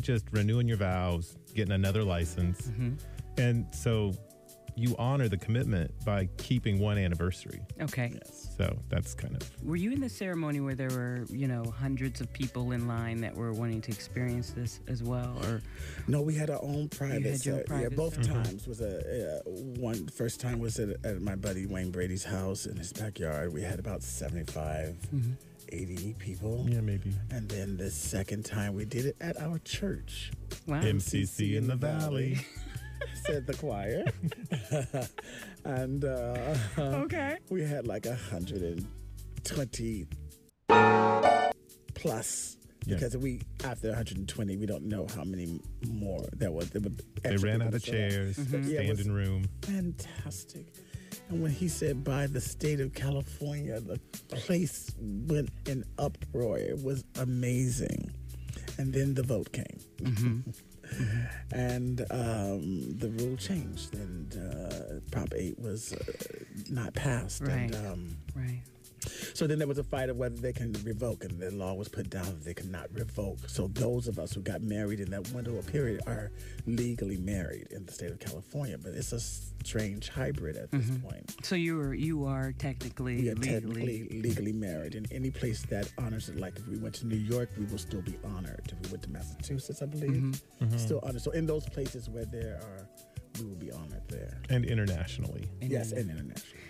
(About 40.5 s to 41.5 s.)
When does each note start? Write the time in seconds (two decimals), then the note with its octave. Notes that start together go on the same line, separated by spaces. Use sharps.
40.70 A2 F#3 C#4 A4 A#4 D#6
41.23 D5 F5 F#5